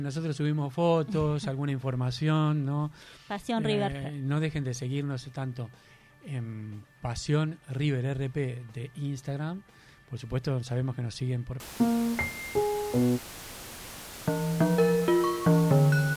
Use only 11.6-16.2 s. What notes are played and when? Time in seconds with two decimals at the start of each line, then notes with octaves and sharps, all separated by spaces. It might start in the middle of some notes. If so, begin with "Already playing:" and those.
11.80 A#3
12.19 C7
12.55 G#4
12.94 B2
14.28 E3
14.60 F3
14.78 A#4
15.08 F4
15.24 C#6
15.46 E3
15.71 D3
15.92 F#6